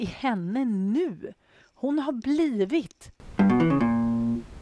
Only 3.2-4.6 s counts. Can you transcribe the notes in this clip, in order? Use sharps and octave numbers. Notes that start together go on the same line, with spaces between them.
G2
B2
E3
C#3
A#2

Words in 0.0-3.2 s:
henne nu. Hon har blivit